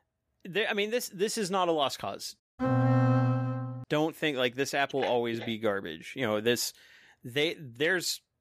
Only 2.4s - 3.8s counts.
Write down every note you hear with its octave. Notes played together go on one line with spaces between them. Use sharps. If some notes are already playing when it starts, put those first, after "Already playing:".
B2 C4